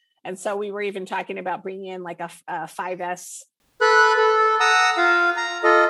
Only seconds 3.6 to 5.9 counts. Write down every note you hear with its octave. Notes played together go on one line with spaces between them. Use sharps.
A4 B4 B5 F#6
A4
F#5 A#5 D#6 E6
F4 F5
A#5
F4 A4 D#5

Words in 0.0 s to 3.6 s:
And so we were even talking about bringing in like a, a 5S